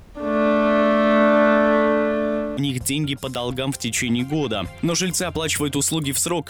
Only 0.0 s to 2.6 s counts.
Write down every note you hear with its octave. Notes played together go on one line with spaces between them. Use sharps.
A3 D4